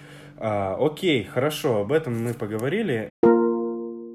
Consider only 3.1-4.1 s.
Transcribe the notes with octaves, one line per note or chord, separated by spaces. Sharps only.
A#3 F4 A#4